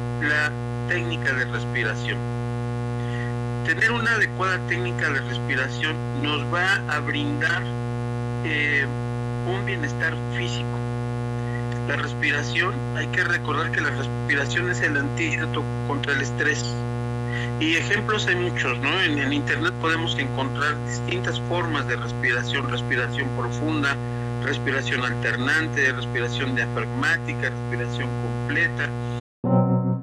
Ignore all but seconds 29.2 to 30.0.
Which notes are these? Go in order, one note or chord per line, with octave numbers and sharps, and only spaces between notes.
B2 F#3 C4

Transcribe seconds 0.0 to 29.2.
la técnica de respiración tener una adecuada técnica de respiración nos va a brindar eh, un bienestar físico. La respiración, hay que recordar que la respiración es el antídoto contra el estrés. Y ejemplos hay muchos, ¿no? En, en internet podemos encontrar distintas formas de respiración, respiración profunda, respiración alternante, respiración diafragmática, respiración completa.